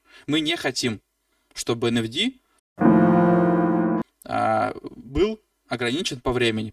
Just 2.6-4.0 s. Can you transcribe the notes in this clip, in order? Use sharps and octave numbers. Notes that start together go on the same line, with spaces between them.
D#2 A2 F3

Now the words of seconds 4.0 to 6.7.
был ограничен по времени.